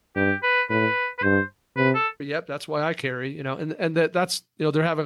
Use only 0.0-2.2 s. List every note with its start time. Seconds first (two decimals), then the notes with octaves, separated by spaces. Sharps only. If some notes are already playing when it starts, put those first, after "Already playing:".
0.16 G2 G4
0.43 B4
0.70 A2 B4
1.18 B4
1.23 G2 C5
1.77 C3 B4
1.95 A4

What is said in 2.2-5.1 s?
Yep, that's why I carry, you know, and and that that's you know they're having